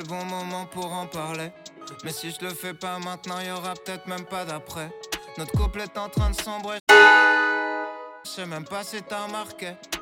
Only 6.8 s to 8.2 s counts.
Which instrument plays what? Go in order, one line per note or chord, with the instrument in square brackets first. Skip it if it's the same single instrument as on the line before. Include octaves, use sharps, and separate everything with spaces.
[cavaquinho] D#4 G#4 B4 A5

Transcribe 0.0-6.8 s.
le bon moment pour en parler. Mais si je le fais pas maintenant, y aura peut-être même pas d'après. Notre couple est en train de sombrer,